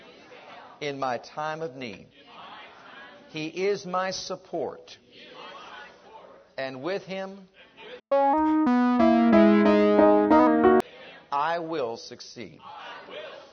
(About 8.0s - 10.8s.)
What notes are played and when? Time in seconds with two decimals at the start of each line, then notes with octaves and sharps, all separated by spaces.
8.11 C#4
8.33 D#4
8.66 B3
8.99 A#3 E4
9.32 G#3 E4
9.65 G#3 D#4
9.98 D#4
10.31 A#3 D#4
10.39 B3
10.47 A#3
10.64 F#4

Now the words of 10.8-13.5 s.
I will succeed.